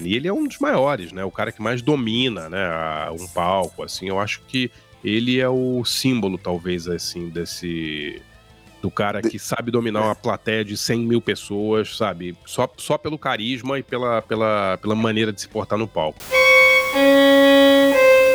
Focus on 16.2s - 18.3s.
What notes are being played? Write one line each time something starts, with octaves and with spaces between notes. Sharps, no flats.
C5 C#6
C#4
C5